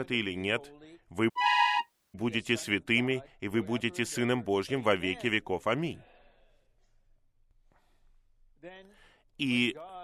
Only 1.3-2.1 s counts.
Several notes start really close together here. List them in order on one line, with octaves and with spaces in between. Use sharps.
B5 G#5 A#5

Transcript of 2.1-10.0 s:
будете святыми, и вы будете Сыном Божьим во веки веков. Аминь. И